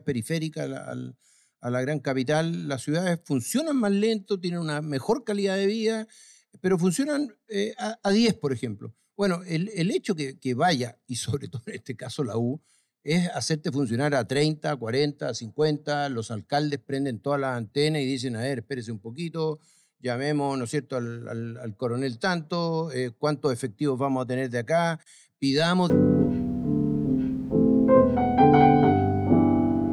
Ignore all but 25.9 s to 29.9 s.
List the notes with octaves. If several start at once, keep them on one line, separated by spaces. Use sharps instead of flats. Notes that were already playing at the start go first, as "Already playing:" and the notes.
Already playing: G2 D3 F#3 B3 D4 B4
E2
D3 A3
C2
C3 E3 A3 C4
C5
E1 B4
F#5
E2 D3 G5
F#5
G5
G2 F#5
E3 B3 D4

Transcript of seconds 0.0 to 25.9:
periféricas, a la, al- a la gran capital, las ciudades funcionan más lento, tienen una mejor calidad de vida, pero funcionan eh, a, a 10, por ejemplo. Bueno, el, el hecho que, que vaya, y sobre todo en este caso la U, es hacerte funcionar a 30, 40, 50. Los alcaldes prenden todas las antenas y dicen, a ver, espérese un poquito, llamemos, ¿no es cierto?, al coronel tanto, eh, cuántos efectivos vamos a tener de acá, pidamos